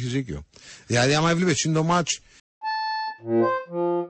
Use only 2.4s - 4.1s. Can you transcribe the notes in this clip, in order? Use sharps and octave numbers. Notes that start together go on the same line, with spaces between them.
A5
A#2
C5
F3